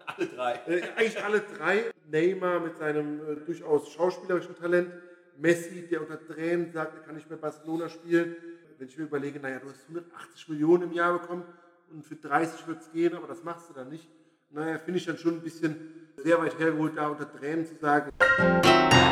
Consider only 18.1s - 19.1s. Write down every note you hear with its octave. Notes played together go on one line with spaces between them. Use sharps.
C5 F6 A#6
F2 F3 G3
D#3 F#3 C4 F4 E5
C2 F2 A#5